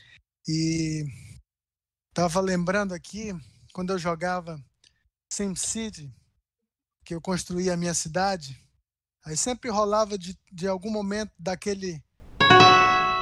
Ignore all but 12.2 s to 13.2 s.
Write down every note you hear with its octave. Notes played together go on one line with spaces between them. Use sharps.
C#5
F#4
E5